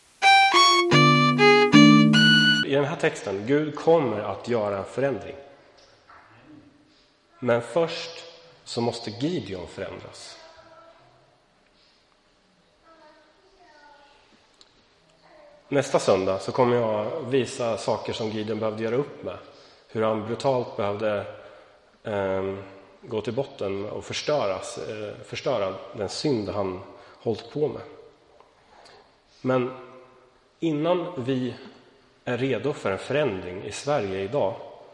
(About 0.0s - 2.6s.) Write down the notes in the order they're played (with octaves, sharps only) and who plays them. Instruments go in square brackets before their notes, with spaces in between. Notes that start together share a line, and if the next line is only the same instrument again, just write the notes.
[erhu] G5
[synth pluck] F4 [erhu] C#6
[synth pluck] D3 B3 [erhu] D5
[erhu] G#4
[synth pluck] D#3 A3 D4 [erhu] D5
[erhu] F#6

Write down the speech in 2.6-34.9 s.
i den här texten, Gud kommer att göra en förändring. Men först så måste Gideon förändras. Nästa söndag så kommer jag visa saker som Gideon behövde göra upp med. Hur han brutalt behövde eh, gå till botten och förstöras, eh, förstöra den synd han hållit på med. Men innan vi är redo för en förändring i Sverige idag